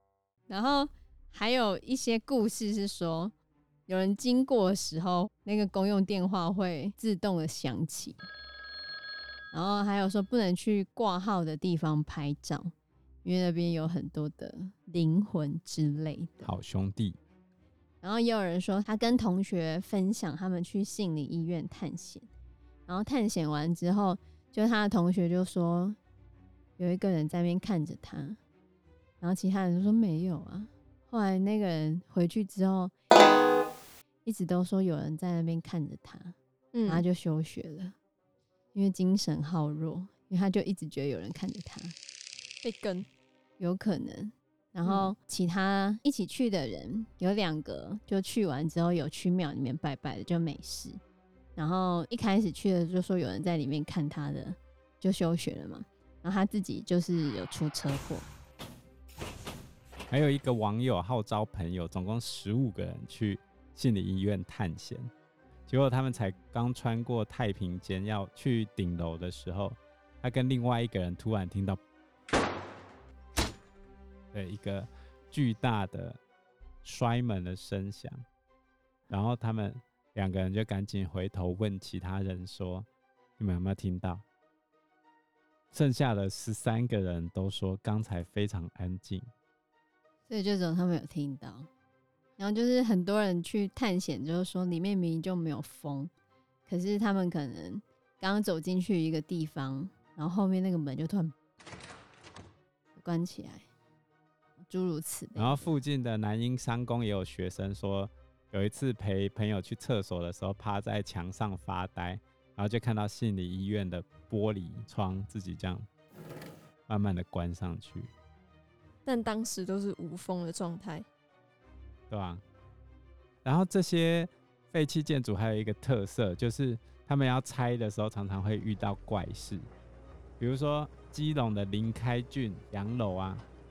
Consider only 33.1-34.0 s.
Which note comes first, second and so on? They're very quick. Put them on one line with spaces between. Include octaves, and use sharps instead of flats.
B3 G#3 D#3